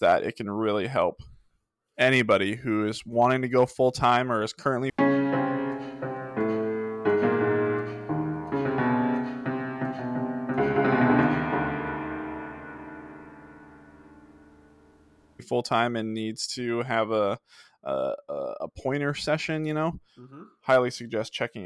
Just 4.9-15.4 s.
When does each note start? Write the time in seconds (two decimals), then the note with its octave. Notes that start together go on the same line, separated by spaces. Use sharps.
4.98 C#3 C#4
5.33 C3 C4
6.02 C3 C4
6.37 A2 A3
7.05 G#2 G#3
7.22 A#2 A#3
7.40 G#2 G#3
8.09 D#2 D#3
8.52 C#3
8.65 C3
8.78 B2
9.46 C3
9.81 C3
9.99 B2
10.15 C3
10.49 C3
10.58 C#2 C#3
10.76 C#2 C#3
10.84 C3
10.92 B2
11.01 C3
11.09 D2 D3
11.18 D#2 D#3
11.53 D2 D3